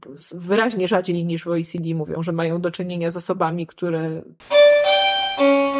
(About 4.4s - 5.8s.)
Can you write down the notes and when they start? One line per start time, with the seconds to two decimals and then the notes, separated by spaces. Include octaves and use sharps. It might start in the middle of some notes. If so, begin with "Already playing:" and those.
4.51 D5
4.86 G5
5.37 C#4